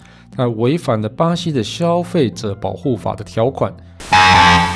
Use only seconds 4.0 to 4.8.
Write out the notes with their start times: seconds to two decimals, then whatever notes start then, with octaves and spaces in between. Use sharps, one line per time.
4.13 F#2
4.35 F2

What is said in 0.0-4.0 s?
它违反了巴西的消费者保护法的条款。